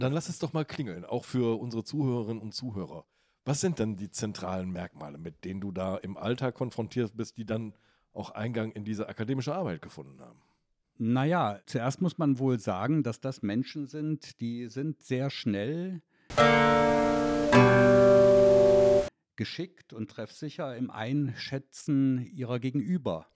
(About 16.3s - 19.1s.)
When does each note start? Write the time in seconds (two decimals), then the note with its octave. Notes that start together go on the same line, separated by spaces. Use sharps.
16.38 D3 A#3
17.52 B2 G3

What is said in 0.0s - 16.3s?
Dann lass es doch mal klingeln, auch für unsere Zuhörerinnen und Zuhörer. Was sind denn die zentralen Merkmale, mit denen du da im Alltag konfrontiert bist, die dann auch Eingang in diese akademische Arbeit gefunden haben? Naja, zuerst muss man wohl sagen, dass das Menschen sind, die sind sehr schnell